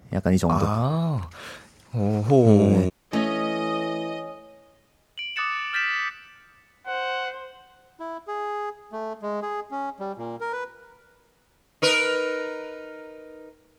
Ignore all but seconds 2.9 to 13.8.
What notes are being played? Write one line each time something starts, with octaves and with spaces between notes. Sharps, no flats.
E3 A3 C#4 D#5
D7 F#7
D6 D#6 F#6 A6 C#7 E7
F6 G6 A6 B6 D7 E7
C5 F#5
E4
G#4
A3
G#3
G#4
C#4
G3
A#2
A#4
B4
D#4 A#4 B4